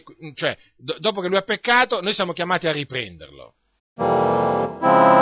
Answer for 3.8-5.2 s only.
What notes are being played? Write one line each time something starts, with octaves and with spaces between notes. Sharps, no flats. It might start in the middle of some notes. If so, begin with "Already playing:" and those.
F2 C3 E3 G3 A#3
C#3 F3 G#3 C4 E4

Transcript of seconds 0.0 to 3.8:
cioè do, dopo che lui ha peccato, noi siamo chiamati a riprenderlo.